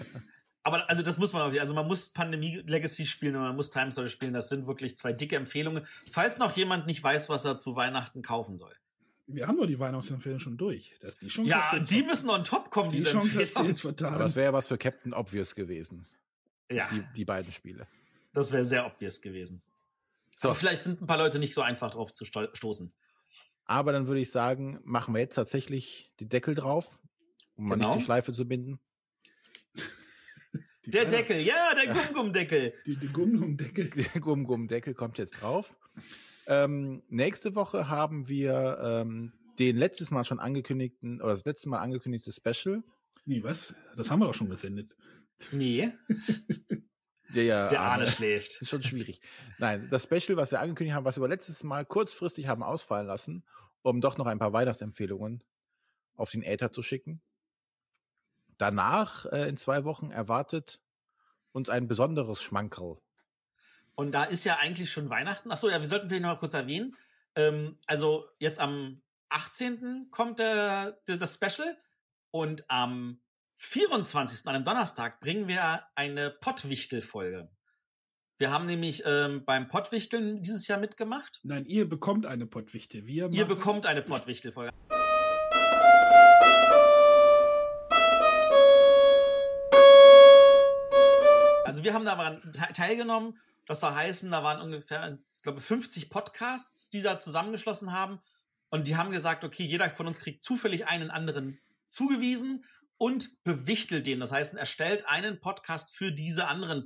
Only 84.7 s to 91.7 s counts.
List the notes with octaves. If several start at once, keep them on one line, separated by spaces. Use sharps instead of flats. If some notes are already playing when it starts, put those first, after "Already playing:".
D#5
E5
F5
F5
E5
D5
E5
D#5
C#5
C#5
C#5
D5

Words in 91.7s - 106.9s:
Also wir haben daran te teilgenommen. Das soll heißen, da waren ungefähr, ich glaube, 50 Podcasts, die da zusammengeschlossen haben. Und die haben gesagt, okay, jeder von uns kriegt zufällig einen anderen zugewiesen und bewichtelt den. Das heißt, erstellt einen Podcast für diese anderen